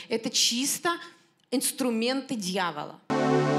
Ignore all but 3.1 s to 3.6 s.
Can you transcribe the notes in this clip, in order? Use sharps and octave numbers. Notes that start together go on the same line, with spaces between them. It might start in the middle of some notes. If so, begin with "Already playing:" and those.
Already playing: D3 A3 C4 F#4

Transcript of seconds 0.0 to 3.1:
Это чисто инструменты дьявола.